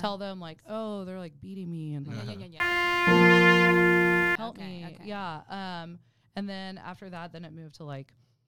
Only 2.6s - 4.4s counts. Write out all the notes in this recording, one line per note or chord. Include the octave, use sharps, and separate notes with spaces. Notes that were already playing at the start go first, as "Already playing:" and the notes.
Already playing: F4
F3 A#3
F4